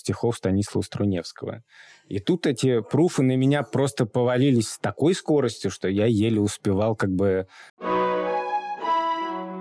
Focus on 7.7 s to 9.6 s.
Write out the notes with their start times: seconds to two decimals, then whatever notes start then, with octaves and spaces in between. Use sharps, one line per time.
7.81 F#3 D#4 F#4 B4 C#5 D#5
8.24 G#5
8.79 E4 B5
9.20 F#3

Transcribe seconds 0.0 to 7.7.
стихов Станислава Струневского. И тут эти пруфы на меня просто повалились с такой скоростью, что я еле успевал как бы